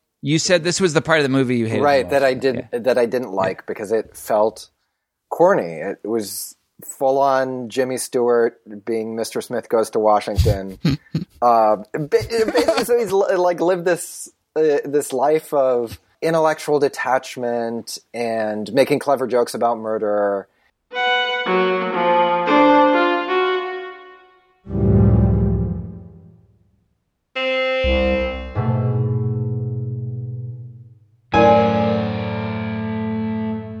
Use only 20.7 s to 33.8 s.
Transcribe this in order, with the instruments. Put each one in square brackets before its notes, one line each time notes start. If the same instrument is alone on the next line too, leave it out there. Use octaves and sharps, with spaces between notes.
[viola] B4 F#5
F#3 A#3
F3
D4 C5
F4
F#4
[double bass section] C#2 F#2 A2 E3 F3 G3
[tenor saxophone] C4
[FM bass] C2
[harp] G#2 B2 A3
[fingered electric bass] F#2 A2 [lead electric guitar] A3 C5 [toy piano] A#4 D5 [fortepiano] G#5